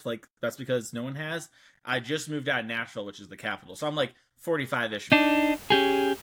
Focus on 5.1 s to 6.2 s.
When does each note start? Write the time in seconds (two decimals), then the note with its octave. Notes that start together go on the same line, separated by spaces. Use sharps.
5.12 D4 D#4
5.70 C#4 G4 G#4